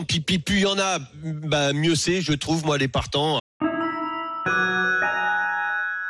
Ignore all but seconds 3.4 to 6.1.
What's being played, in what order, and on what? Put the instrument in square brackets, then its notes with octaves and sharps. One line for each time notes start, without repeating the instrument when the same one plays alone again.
[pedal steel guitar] D#4 E4
[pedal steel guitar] A#5 B5 [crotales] E6
[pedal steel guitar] F#3 B4 D6 [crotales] F#6 G#6 D#7
[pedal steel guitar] D#5 G#5 A#5